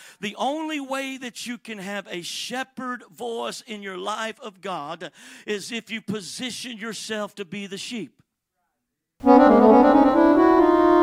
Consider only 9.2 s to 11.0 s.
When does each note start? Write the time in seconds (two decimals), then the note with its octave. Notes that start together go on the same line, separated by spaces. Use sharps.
9.25 B3 C#4
9.36 C4 D4
9.46 G#3 A#3
9.58 A3 B3
9.69 B3 C#4
9.80 C4 D4
9.91 C#4 D#4
10.02 C4 D4
10.13 D4 E4
10.35 E4 F#4
10.58 D#4 F4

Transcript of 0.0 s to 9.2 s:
The only way that you can have a shepherd voice in your life of god is if you position yourself to be the sheep